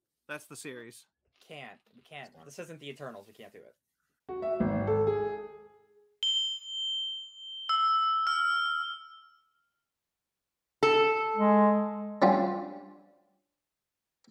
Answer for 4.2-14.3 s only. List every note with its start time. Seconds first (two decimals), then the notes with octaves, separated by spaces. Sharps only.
4.29 F#4
4.42 E5
4.60 G#1
4.87 A4
5.07 G#4
6.23 G7
7.69 E6
8.27 F6
10.83 A4
11.37 G#3
12.22 G3 C#4 D4 F4 F#4